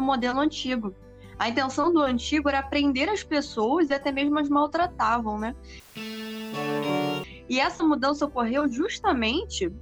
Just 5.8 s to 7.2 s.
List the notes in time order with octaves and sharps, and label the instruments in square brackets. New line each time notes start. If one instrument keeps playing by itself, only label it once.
[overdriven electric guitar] A3
[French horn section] D3 [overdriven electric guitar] A3 [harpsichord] C#4
[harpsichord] C#3 F#3 [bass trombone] D4 [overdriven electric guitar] A#4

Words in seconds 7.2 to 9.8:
E essa mudança ocorreu justamente